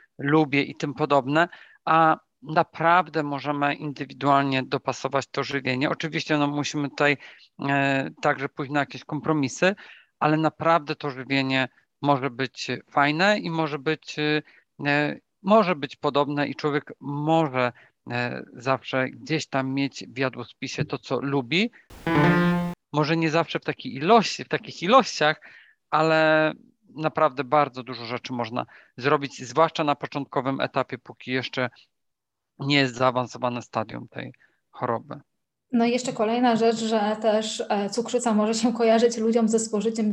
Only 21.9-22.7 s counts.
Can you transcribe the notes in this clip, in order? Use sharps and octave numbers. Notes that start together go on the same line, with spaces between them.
E3
D3
F3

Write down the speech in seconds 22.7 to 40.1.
Może nie zawsze w takiej ilości, w takich ilościach, ale naprawdę bardzo dużo rzeczy można zrobić, zwłaszcza na początkowym etapie, póki jeszcze nie jest zaawansowane stadium tej choroby. No i jeszcze kolejna rzecz, że też e, cukrzyca może się kojarzyć ludziom ze spożyciem